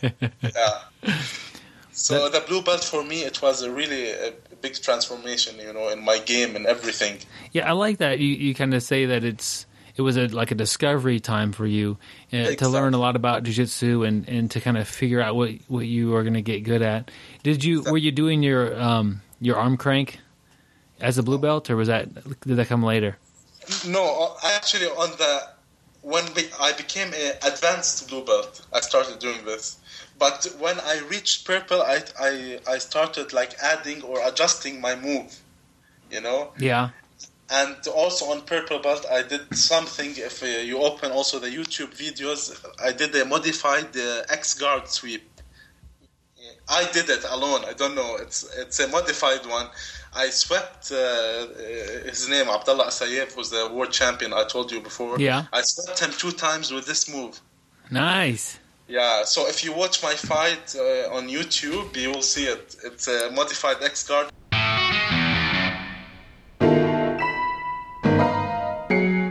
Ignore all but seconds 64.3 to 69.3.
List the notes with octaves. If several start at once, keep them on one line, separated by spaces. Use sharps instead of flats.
A2
F#4
G#3
E2
D#2
F#2
B2 D#3 E4 F4 G4 A4
B5 B6 E7
G1 G#2 D#3
B4 D#5 F5 A#5
F#3 G#4 C7 C#7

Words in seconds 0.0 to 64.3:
Yeah. So the blue belt for me, it was a really a big transformation, you know, in my game and everything. yeah, I like that. You you kind of say that it's it was a like a discovery time for you uh, to learn a lot about jiu-jitsu and and to kind of figure out what what you are going to get good at. Did you were you doing your um your arm crank as a blue belt or was that did that come later? No, uh, actually, on the when I became an advanced blue belt, I started doing this. But when I reached purple, I, I I started like adding or adjusting my move, you know. Yeah. And also on purple belt, I did something. If uh, you open also the YouTube videos, I did a modified uh, X guard sweep. I did it alone. I don't know. It's it's a modified one. I swept uh, uh, his name Abdullah Asayef was the world champion. I told you before. Yeah. I swept him two times with this move. Nice. Yeah, so if you watch my fight uh, on YouTube, you will see it. It's a modified X guard.